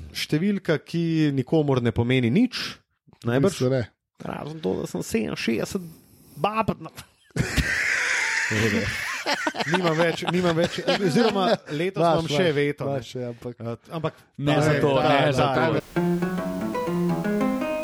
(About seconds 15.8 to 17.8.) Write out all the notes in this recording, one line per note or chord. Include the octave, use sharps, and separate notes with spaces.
F3
F#3
F#2
A2
B4
F3
E2
G#3
C4
D#4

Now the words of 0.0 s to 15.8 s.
številka, ki nikomor ne pomeni nič. Najbrž. Ne. Razen to, da sem 67, bab. Nimam več, nimam več, oziroma letos Imaš, imam še imaš, veto. ne. imaš še, ampak. Uh, ampak Ne za to, ta- ne ta- za to, ne.